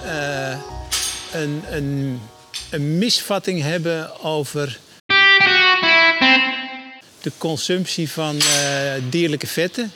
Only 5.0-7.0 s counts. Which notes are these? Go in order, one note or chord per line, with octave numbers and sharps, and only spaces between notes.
G4
G4
F#4
E4
C4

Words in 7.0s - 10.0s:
de consumptie van uh, dierlijke vetten.